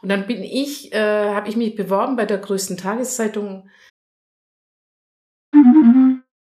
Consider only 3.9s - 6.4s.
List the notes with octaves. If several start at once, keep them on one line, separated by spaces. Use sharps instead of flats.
D4
B3
D#4
A#3
C4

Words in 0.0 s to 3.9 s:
Und dann bin ich, äh, habe ich mich beworben bei der größten Tageszeitung